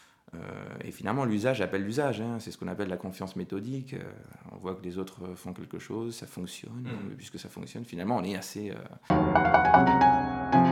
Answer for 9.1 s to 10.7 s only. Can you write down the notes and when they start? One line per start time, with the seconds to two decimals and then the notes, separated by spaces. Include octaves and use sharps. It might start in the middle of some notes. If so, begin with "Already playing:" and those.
Already playing: F1 D#2 D#3 F#3 F5
9.35 F#5
9.45 F5
9.54 F#5
9.65 G#5
9.74 C#2 C3 F#3 F#5
9.87 A#5
10.01 G#5
10.52 C3 F3 G#5